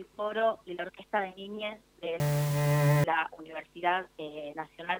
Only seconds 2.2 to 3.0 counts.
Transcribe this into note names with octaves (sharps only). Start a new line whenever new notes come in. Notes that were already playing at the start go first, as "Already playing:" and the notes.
Already playing: D3
D3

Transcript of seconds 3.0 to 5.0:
la Universidad eh, Nacional